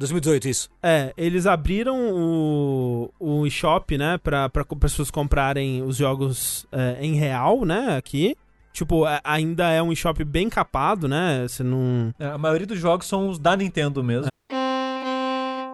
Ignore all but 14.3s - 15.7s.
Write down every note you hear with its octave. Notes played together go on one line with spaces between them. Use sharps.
C4
C4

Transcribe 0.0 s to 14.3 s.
2018, isso. É, eles abriram o, o eShop, né, pra, pra pessoas comprarem os jogos é, em real, né, aqui. Tipo, ainda é um eShop bem capado, né, você não... É, A maioria dos jogos são os da Nintendo mesmo.